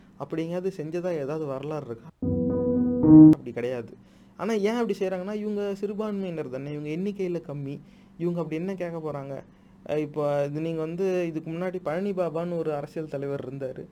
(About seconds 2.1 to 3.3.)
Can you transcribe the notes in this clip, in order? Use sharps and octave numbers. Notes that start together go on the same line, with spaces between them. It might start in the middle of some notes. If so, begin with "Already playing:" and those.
F#2 E3 B3
B3
B3
D#3 D#4